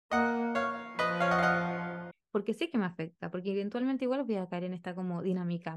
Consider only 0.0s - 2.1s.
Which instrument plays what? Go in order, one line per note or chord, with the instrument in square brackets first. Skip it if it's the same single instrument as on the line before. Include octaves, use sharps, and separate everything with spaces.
[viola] A#3 [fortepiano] D#5 F#5
[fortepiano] C#5 F5
[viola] F3 [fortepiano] B4 D#5
[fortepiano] C#5 F5
D#5 F#5
F5
D#5 F#5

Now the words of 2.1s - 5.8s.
porque sé que me afecta, porque eventualmente igual voy a caer en esta como dinámica